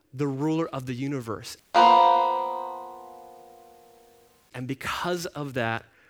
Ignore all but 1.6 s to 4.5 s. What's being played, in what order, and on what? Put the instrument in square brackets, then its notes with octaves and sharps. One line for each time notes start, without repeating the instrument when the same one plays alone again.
[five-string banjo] F3 A#3 B3 C5